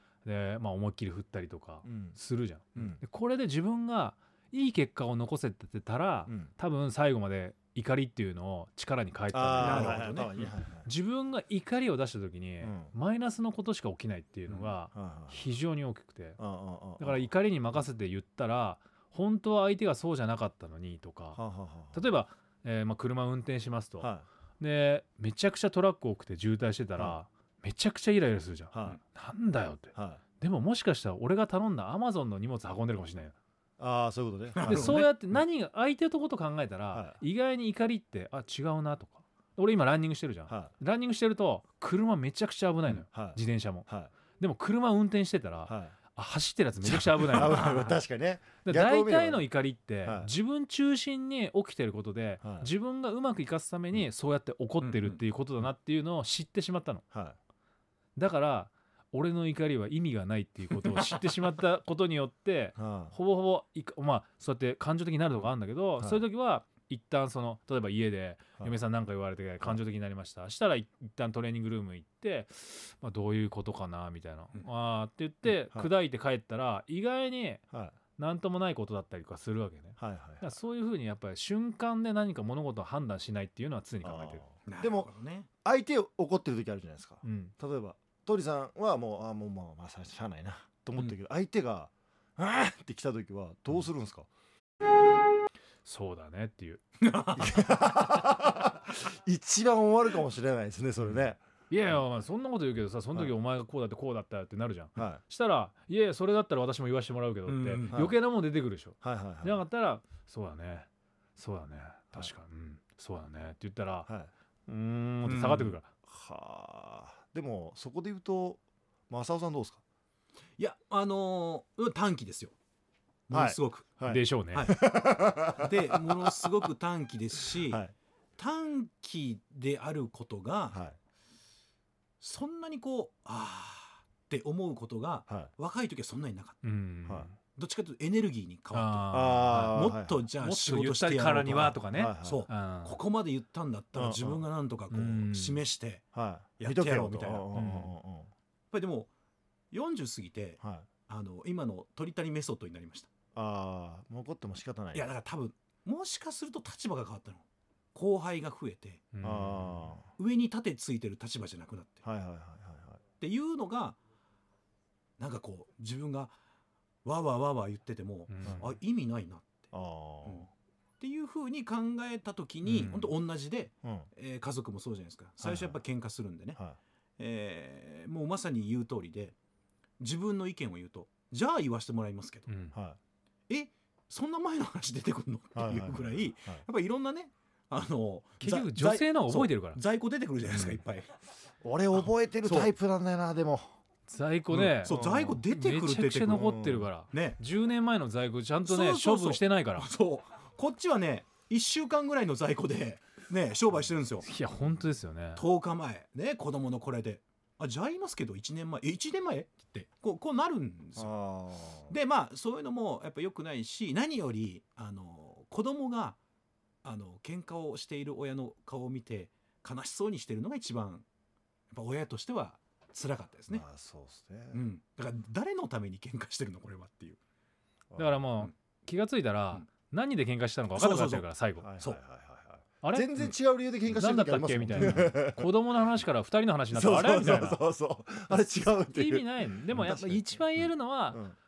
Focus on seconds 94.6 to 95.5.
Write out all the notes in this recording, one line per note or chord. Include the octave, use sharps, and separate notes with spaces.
G#4